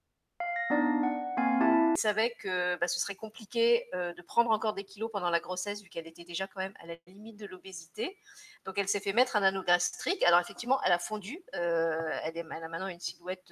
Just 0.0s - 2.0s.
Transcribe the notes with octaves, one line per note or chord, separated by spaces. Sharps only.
F5
A#6
B3 D4 D#4 D5
F#5
A#3 C4 F5 G#5 G#6
E4 G4 E5 A5